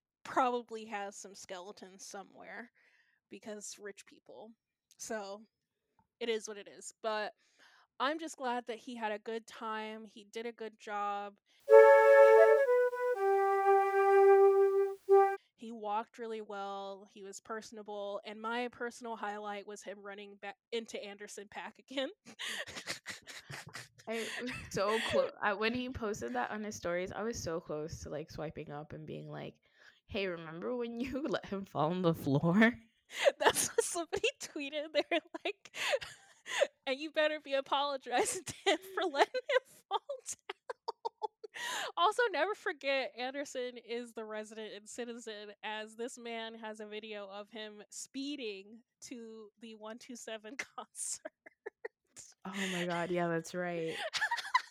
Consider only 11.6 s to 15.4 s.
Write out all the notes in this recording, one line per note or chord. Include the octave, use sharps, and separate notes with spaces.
A4 C#5
E5
D5
C#5
B4
B4
G4
G4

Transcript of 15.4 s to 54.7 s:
He walked really well. He was personable. And my personal highlight was him running back into Anderson .Paak again. I was so close. When he posted that on his stories, I was so close to like swiping up and being like, "Hey, remember when you let him fall on the floor?" That's what somebody tweeted. They're like, and you better be apologizing to him for letting him fall down. Also, never forget Anderson is the resident NCTzen, as this man has a video of him speeding to the 127 concert. Oh my god, yeah, that's right.